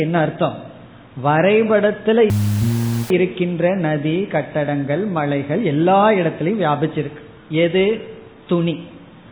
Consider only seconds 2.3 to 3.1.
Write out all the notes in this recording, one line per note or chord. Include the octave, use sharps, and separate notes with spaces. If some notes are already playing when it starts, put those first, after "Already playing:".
Already playing: G#2
A#2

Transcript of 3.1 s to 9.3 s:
இருக்கின்ற நதி கட்டடங்கள் மலைகள் எல்லா இடத்திலையும் வியாபிச்சிருக்கு. எது? துணி.